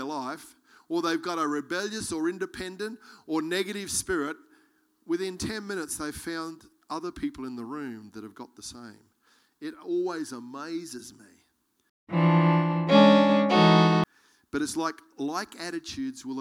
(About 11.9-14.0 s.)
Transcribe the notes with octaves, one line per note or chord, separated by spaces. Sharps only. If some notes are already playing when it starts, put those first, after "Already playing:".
E3 F3 D4
G#3 C#4 D4
E3 G#3 D#4 F#4 A4